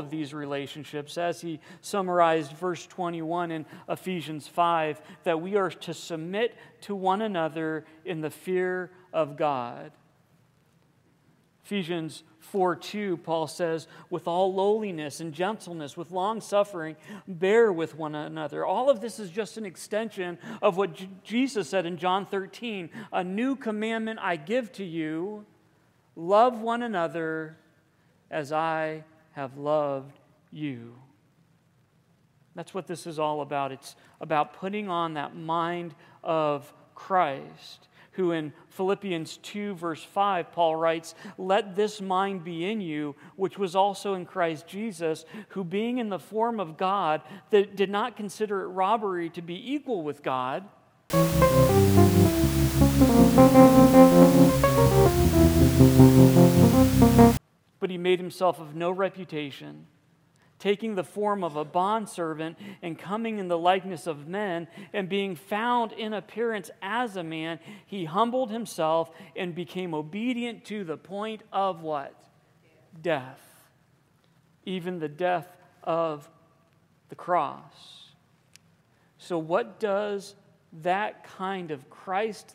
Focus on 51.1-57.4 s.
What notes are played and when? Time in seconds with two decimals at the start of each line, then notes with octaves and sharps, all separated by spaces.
51.13 E3 C#5
51.32 C#2
51.42 C5
51.50 C3
51.69 G2 G4
51.88 G2
51.97 F4
52.07 F3
52.25 C#2 E4
52.44 C#2
52.63 C3
52.81 C#2 C#4
53.00 C#3 C4
53.09 A#3
53.19 F3
53.37 C3 C4
53.46 C#4
53.55 E3 C4
53.65 A#3
53.75 C#2
53.94 F3 C4
54.12 F3
54.22 C#4
54.31 C#3
54.49 C2 C5
54.64 C#5
54.68 C3
54.78 A#4
54.87 C2 G4
55.05 E2 F4
55.24 E2
55.33 E4
55.43 E2
55.61 C3
55.80 C3
55.99 C3
56.17 F3
56.36 F3
56.55 G2
56.63 A#3
56.73 C2 C4
56.92 C2
57.02 A#3
57.12 C2
57.18 A#3